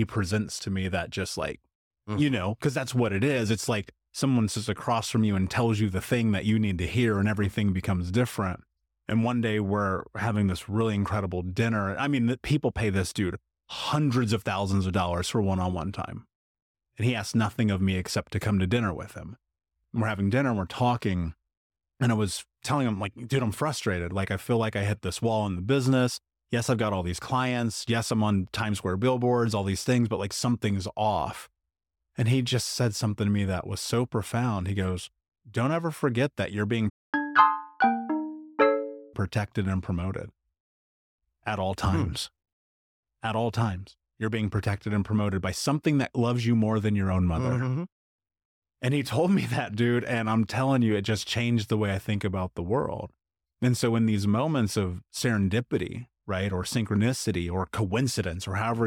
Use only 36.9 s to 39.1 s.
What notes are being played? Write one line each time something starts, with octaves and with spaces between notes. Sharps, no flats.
D4 G#6
A5 C6 D#6 E6 F#6 G#6
A#3 G5 F#6
D#4
D4 A4 C#5 E6 C7